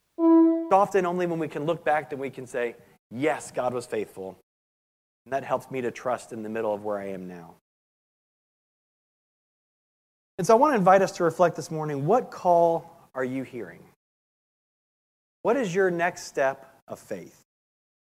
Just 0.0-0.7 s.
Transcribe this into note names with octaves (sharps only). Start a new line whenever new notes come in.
E4